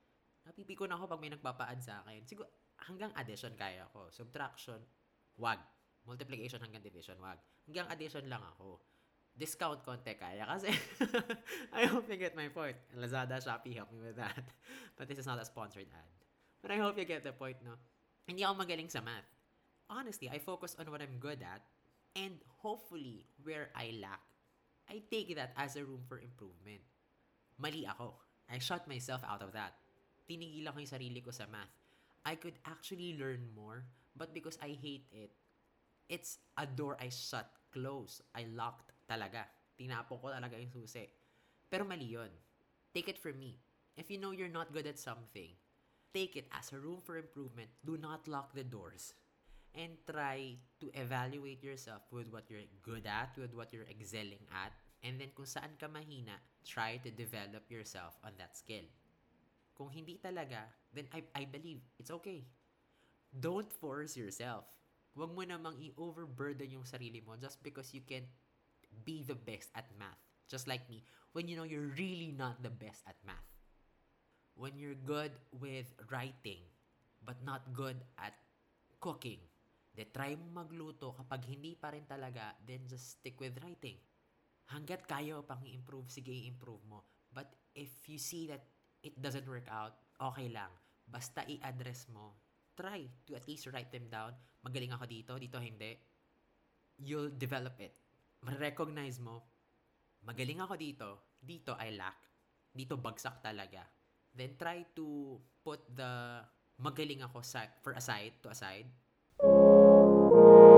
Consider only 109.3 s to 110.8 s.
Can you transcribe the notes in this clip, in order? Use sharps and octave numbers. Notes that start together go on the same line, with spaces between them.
C#2 C#3 F3 G#3 C#5
A#2 F3 G#3 A#4